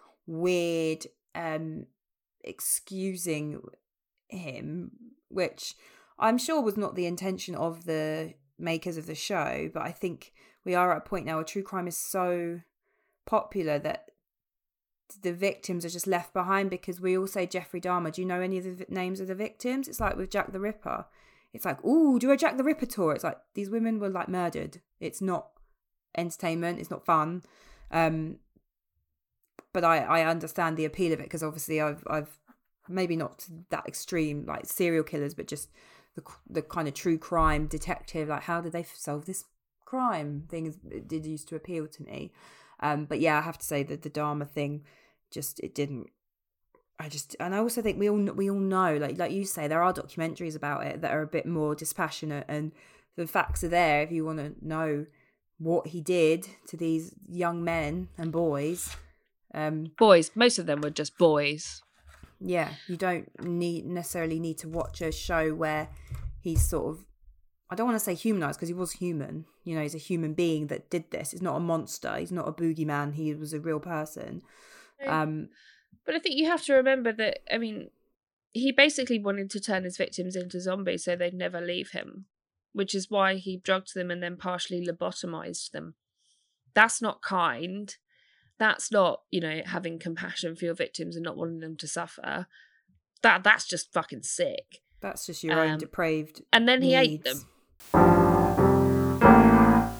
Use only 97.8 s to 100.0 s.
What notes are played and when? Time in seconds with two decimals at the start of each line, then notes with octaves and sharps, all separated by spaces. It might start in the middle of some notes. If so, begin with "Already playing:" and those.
97.94 A1 G2 F3
98.57 F2 C3 G3
99.21 A1 A2 E3 A#3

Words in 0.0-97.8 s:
weird um excusing him, which I'm sure was not the intention of the makers of the show, but I think we are at a point now where true crime is so popular that the victims are just left behind because we all say Jeffrey Dahmer. Do you know any of the names of the victims? It's like with Jack the Ripper. It's like, ooh, do a Jack the Ripper tour. It's like these women were like murdered. It's not entertainment. It's not fun. Um, but I I understand the appeal of it because obviously I've I've maybe not that extreme like serial killers, but just the the kind of true crime detective. Like how did they solve this crime? Things did used to appeal to me. Um, but yeah, I have to say that the Dahmer thing just it didn't. I just and I also think we all we all know like like you say there are documentaries about it that are a bit more dispassionate and the facts are there if you want to know what he did to these young men and boys. Um, boys, most of them were just boys. yeah, you don't need necessarily need to watch a show where he's sort of I don't want to say humanized because he was human. You know, he's a human being that did this. He's not a monster. He's not a boogeyman. He was a real person. Um, But I think you have to remember that, I mean, he basically wanted to turn his victims into zombies so they'd never leave him, which is why he drugged them and then partially lobotomized them. That's not kind. That's not, you know, having compassion for your victims and not wanting them to suffer. That that's just fucking sick. that's just your own Um, depraved. And then he ate them.